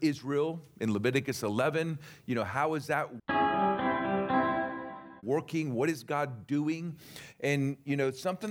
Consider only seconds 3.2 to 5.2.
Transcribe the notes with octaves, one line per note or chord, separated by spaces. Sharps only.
C#4 E4 G#4
G3
C4 E4
G3
C4 E4